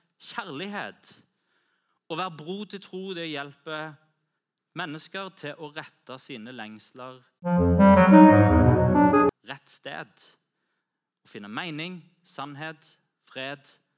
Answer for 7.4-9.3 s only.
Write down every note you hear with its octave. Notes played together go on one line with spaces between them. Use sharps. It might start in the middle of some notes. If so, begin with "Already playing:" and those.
F3
F2
G3
F#3
D#4
G#2
E2
B2
F#3
D4
G#4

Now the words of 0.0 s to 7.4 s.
kjærlighet. Å være bro til tro det hjelper mennesker til å rette sine lengsler